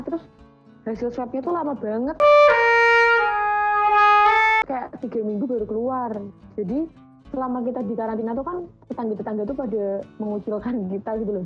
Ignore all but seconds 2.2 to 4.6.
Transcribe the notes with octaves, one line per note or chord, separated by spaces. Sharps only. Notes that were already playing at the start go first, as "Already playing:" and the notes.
Already playing: D5
A#4
G#4
G#4
A4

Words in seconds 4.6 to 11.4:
Kayak tiga minggu baru keluar. Jadi selama kita di karantina tuh kan tetangga-tetangga tuh pada mengucilkan kita gitu loh.